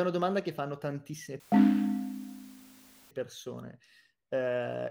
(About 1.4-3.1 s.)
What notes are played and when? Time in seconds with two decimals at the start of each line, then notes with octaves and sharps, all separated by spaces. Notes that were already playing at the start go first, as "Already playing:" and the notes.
1.52 G#3 C4 D4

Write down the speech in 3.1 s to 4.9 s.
persone. Eh,